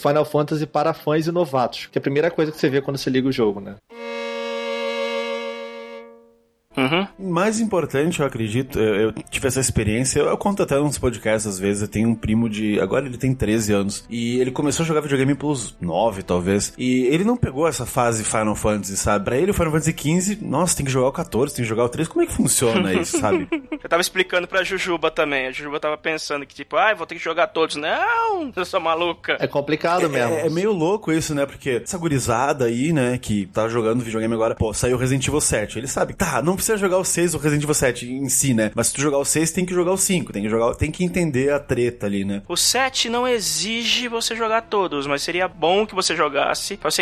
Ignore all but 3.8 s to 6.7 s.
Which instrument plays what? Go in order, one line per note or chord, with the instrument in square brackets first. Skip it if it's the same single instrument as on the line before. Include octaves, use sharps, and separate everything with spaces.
[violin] A#3 C#5